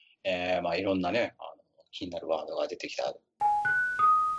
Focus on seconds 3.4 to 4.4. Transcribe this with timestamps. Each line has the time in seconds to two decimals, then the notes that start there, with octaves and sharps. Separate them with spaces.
3.41 G#5
3.65 F#6
3.99 D#6